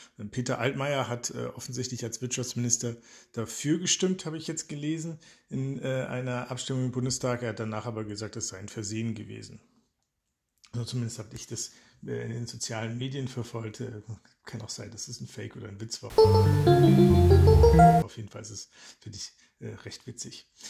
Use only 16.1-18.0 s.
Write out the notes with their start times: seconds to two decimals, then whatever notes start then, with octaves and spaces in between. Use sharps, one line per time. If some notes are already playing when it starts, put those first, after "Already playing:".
16.18 A4
16.25 G2
16.34 A4
16.46 D3
16.66 C#3 F4
16.83 E4
16.88 G3
16.98 F4
17.10 F2 F4
17.30 C#3 G4
17.47 A4
17.53 C#2
17.63 A#4
17.73 E3
17.79 F5